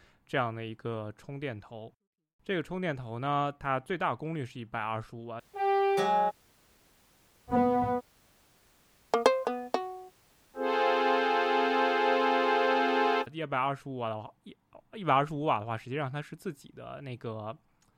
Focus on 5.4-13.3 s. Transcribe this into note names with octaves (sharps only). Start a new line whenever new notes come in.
G4
F#3 G#3 F#4
B3
A#3
C5
B3
F#4
C4 F4 G#4 A4 C5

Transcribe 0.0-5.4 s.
这样的一个充电头。这个充电头呢，它最大功率是一百二十五瓦。